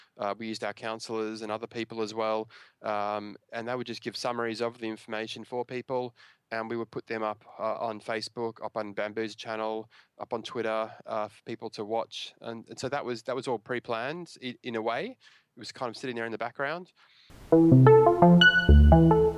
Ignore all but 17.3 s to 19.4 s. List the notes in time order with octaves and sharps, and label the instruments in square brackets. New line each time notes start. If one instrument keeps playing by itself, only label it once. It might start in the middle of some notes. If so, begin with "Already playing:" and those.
[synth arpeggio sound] E3
C3
A4
F4
F3
F#6
D2
E3
A4